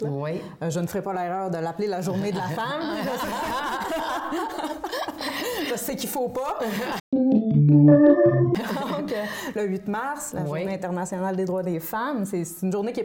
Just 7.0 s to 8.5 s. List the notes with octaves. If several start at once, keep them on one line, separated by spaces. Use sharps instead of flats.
C4
A3
D3
D4
D5
F4
C3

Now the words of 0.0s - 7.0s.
Oui. je ne ferai pas l'erreur de l'appeler la journée de la femme. je sais qu'il ne faut pas.